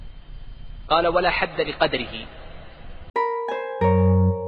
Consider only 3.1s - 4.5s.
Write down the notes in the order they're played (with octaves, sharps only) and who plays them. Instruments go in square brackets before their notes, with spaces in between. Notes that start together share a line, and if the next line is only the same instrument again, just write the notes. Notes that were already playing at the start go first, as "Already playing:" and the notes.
[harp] A#4 B5
C5 G#5
[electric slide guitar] F#2 [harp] A#4 C#5